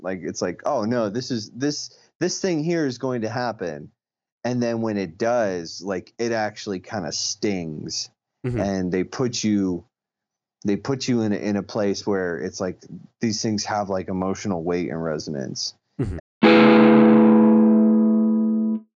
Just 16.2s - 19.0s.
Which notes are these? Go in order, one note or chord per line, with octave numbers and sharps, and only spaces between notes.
A3 E4 G#4 B4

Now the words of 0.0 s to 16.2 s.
Like it's like, oh no, this is this this thing here is going to happen, and then when it does, like it actually kind of stings, Mhm. and they put you they put you in a, in a place where it's like these things have like emotional weight and resonance Mhm.